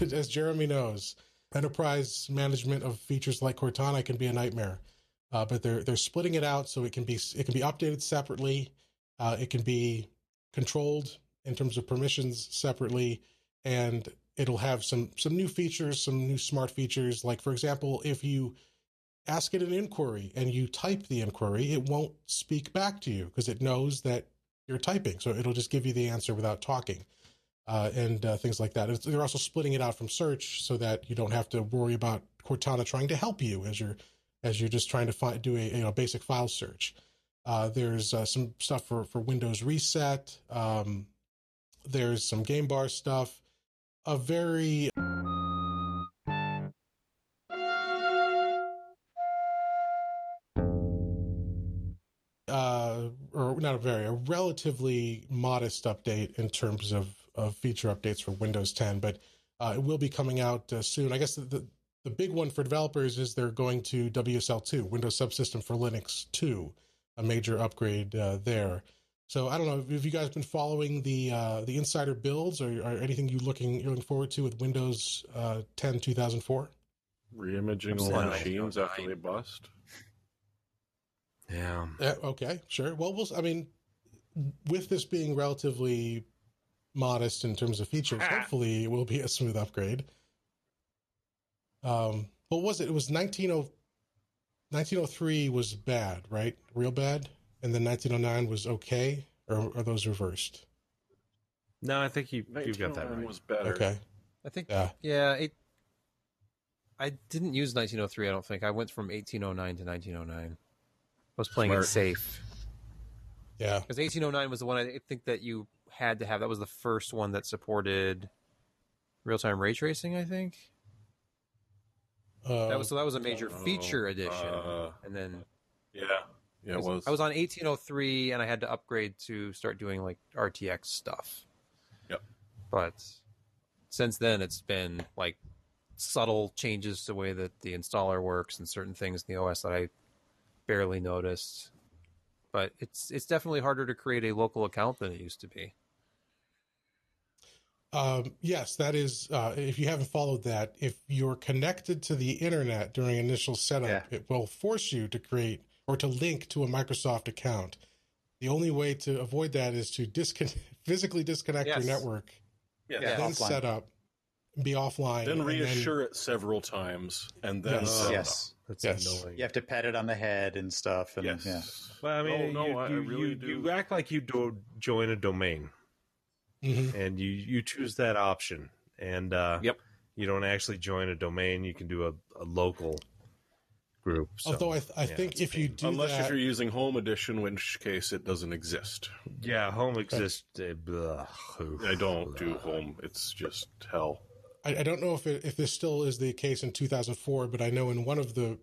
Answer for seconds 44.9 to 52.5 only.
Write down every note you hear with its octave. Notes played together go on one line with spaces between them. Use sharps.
F2 F3 C#4 F6
D#6
G2 D3 A5
F#4 F5
F5
G1 F2